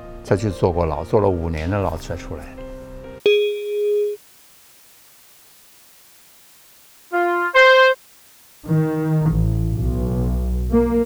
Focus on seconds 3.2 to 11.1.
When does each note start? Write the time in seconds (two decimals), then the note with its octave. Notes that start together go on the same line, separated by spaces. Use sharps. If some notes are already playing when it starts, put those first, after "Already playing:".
3.26 G#4
7.13 F4
7.55 C5
8.67 D#3
9.27 A1
9.73 B1
10.71 A#3